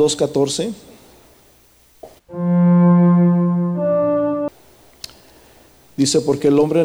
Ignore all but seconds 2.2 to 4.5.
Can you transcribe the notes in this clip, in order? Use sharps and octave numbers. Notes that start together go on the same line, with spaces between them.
F3
D4